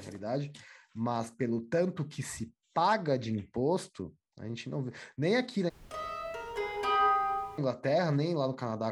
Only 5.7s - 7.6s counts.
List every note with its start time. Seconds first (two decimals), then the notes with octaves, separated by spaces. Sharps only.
5.91 D#5 E5
6.34 A#4
6.56 G#4 B4
6.83 G4 G#4 B5 D#6